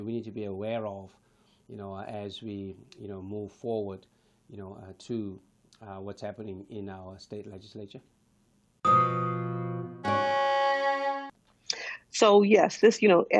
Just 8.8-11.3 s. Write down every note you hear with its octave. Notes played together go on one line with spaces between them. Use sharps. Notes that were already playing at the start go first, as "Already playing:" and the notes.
B2 F3 D#6
C#4 F#4 D5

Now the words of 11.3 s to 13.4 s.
So yes, this, you know,